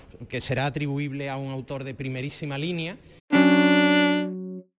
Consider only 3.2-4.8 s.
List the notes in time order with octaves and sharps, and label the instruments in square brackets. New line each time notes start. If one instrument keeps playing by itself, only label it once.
[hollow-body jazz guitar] F#3 C#4 [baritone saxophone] D4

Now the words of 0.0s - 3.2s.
que será atribuible a un autor de primerísima línea,